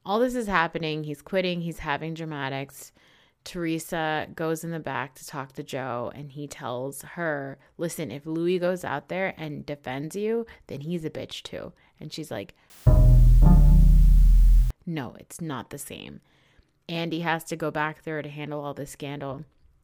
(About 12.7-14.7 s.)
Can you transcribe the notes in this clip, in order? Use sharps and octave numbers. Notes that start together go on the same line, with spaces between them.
E1 B1 F2 B2
D2 F3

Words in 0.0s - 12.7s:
all this is happening. He's quitting. He's having dramatics. Teresa goes in the back to talk to Joe, and he tells her, Listen, if Louis goes out there and defends you, then he's a bitch too. And she's like,